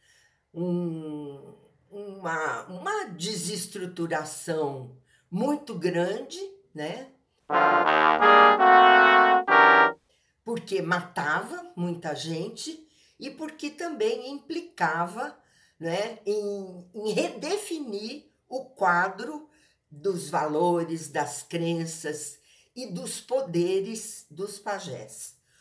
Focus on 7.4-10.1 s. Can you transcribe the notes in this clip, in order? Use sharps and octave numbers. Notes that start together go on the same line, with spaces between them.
G#1 G2 D3 F3 F#3 F4
D#2
G3 G#3 A#3 D4 G#4
A3 A#3 C4 F#4
E3 F#3 C#4 D4 G4 A#4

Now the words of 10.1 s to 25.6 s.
Porque matava muita gente e porque também implicava né, em, em redefinir o quadro dos valores, das crenças e dos poderes dos pajés.